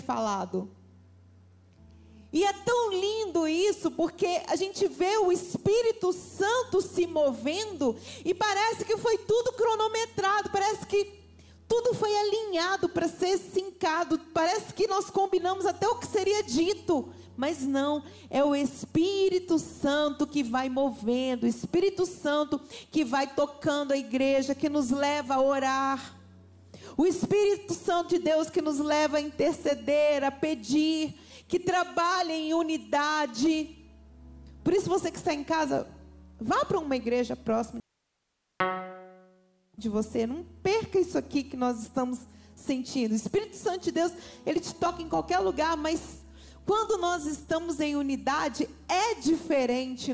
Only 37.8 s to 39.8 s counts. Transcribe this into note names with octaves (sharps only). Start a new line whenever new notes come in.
F#3